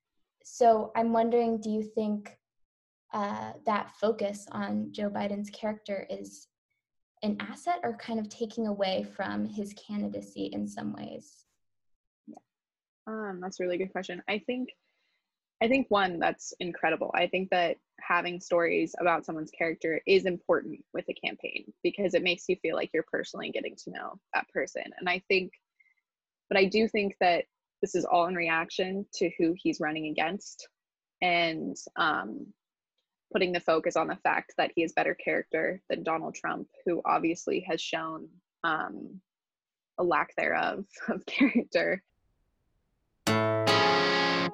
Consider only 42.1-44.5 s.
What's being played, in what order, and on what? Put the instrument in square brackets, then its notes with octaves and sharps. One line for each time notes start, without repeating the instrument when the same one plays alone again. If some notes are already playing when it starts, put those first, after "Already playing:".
[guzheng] A2
[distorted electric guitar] F3 C#4 [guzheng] G#4 B5